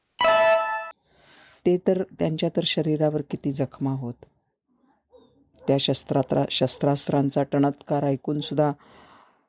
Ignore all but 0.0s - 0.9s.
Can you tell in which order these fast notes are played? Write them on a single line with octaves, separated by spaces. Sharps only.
B5 E5 A5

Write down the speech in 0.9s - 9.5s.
ते तर त्यांच्या तर शरीरावर किती जखमा होत. त्या शस्त्रात्रा शस्त्रास्त्रांचा टणत्कार ऐकूनसुद्धा